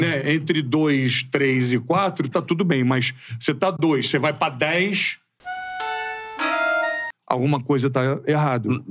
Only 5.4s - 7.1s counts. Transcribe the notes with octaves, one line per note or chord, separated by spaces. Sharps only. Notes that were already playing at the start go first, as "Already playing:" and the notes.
F#5
A4
C#4 D#4 E4 D#5
F5
A#5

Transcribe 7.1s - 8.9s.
alguma coisa tá errado.